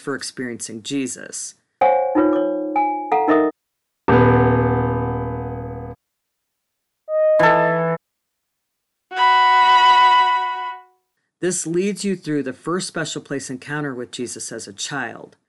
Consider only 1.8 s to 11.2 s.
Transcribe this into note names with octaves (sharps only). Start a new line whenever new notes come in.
C5 C#5 F5 F#5 G#5 C#6
D#4 F4 B4 C#5
C#5 D6
G#5
A4 F5 F#5 A#5
D#4 A#4 D#5 E5 D6 D#6
D#1 B3
D#5
E3 A4
F#4 B5